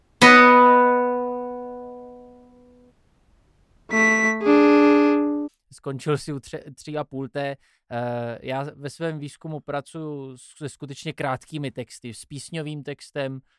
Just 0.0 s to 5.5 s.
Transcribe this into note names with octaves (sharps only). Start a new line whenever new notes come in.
B3 B4 D#5
A3 B6
D4 G#4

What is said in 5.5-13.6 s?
skončil si u tři, tři a půl té. Eh, já ve svém výzkumu pracuji se skutečně krátkými texty, s písňovým textem